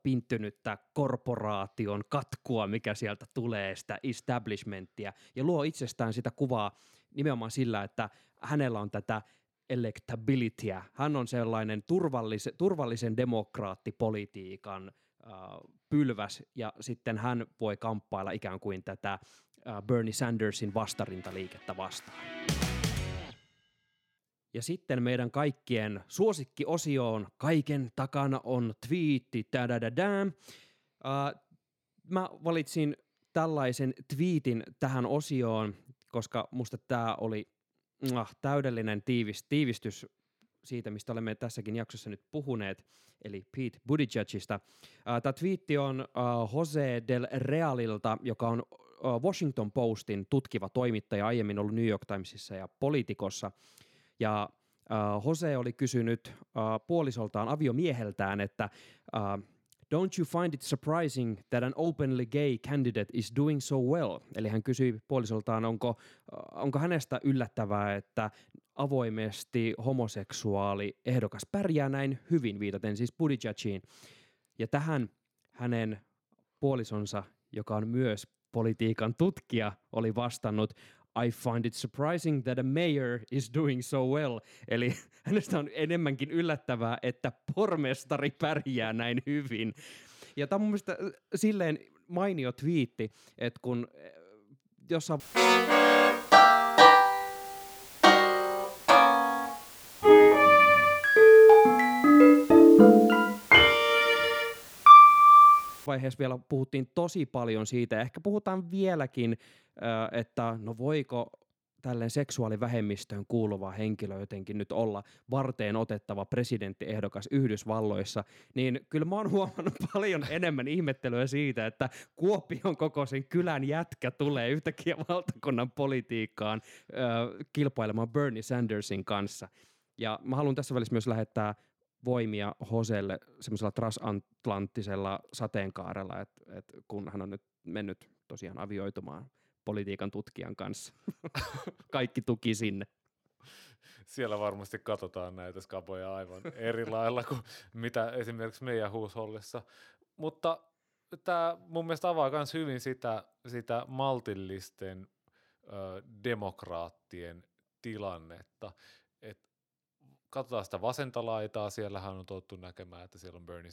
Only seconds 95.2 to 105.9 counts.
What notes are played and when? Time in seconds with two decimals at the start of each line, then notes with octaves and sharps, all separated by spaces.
95.35 F#3 A#3 B3
95.68 G3 A#3 B3 D4 C5 C#5
96.32 A#3 G4 E5 G5
96.78 G4 B4 G5 G#5 A#5
98.03 G3 F#4 A#4 C5 D#5
98.88 A#3 B3 C#4
100.04 D#4 G#4
100.36 D5
101.04 G#6
101.16 A4
101.49 G#5
101.65 B3
101.79 B6
102.04 D4
102.20 B4
102.50 D4 E4 A4 D#5
102.79 G#3 A3 B4 F5
103.10 B5 F6
103.52 A#4 D5 C7 F#7
104.86 D6